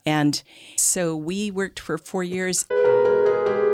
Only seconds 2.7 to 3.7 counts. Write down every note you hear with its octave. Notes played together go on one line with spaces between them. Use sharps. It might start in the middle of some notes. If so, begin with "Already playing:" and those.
Already playing: G#3 B4
B2 A#4
G#3 A#4
G#3 G#4
G#3 G4